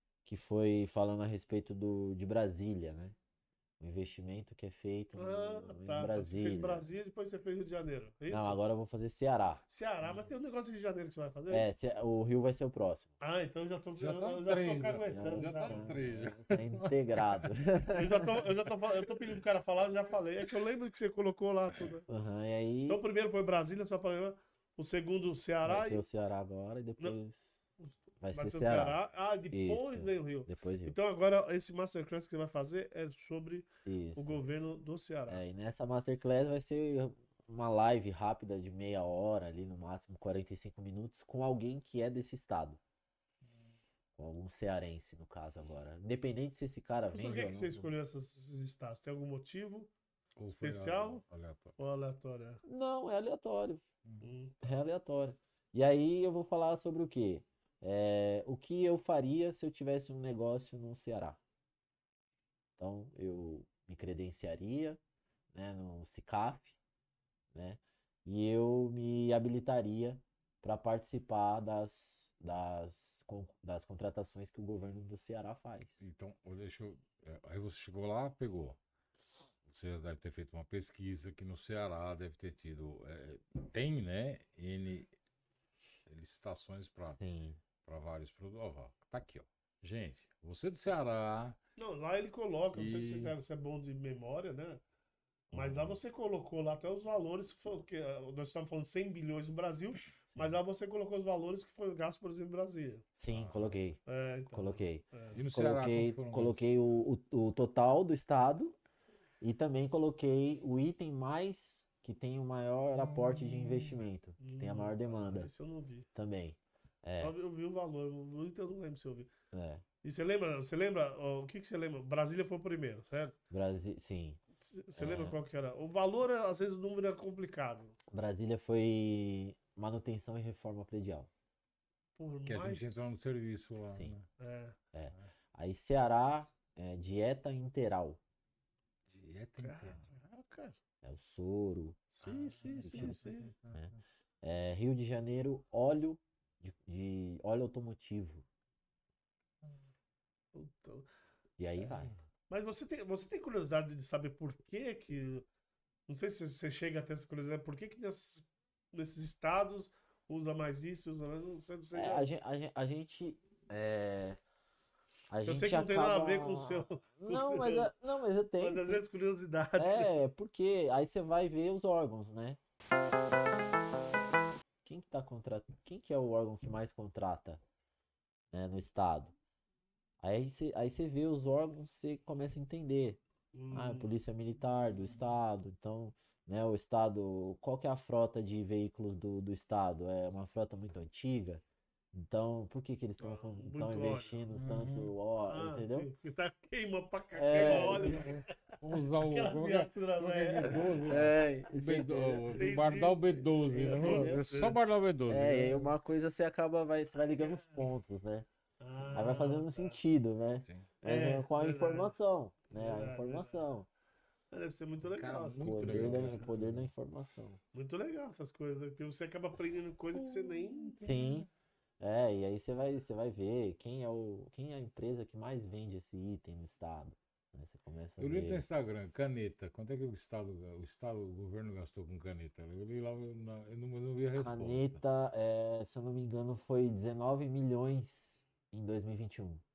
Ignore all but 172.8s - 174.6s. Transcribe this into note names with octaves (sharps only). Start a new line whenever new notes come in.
C3 F4
C3 G#4
C3 B4
A4
G#3
G#4
E3 A4
C3
G#3 B4
E3 B4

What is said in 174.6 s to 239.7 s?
Quem que tá contratando? Quem que é o órgão que mais contrata, né, no estado? Aí você, aí vê os órgãos, você começa a entender. Ah, é Hum, Polícia Militar do estado, então, né, o estado, qual que é a frota de veículos do, do estado? É uma frota muito antiga? Então, por que que eles estão Ah, muito estão óleo. investindo Uhum. tanto óleo, ah, entendeu? sim, porque tá queima pra cá, É, queima óleo. Vamos usar o. Aquela como é? viatura Como é que é? velha. B12, É, o isso B- aí. o- o Bardal B12, né? É só Bardal B12. É, e né? uma coisa você acaba, vai, você vai ligando os pontos, né? Ah, Aí vai fazendo tá. sentido, né? É, é, com a verdade. informação, né? Verdade, A informação. Deve ser muito legal. Cara, muito coisas. poder, legal. da, o poder da informação. Muito legal essas coisas, né? porque você acaba aprendendo coisa que você nem. Sim. É, e aí você vai, você vai ver quem é o, quem é a empresa que mais vende esse item no estado. Né? Você começa a Eu li no ver. Instagram, caneta. Quanto é que o Estado, o Estado, o governo gastou com caneta? Eu li lá, eu não, eu não, eu não vi a resposta. Caneta, é, se eu não me engano, foi 19 milhões em 2021.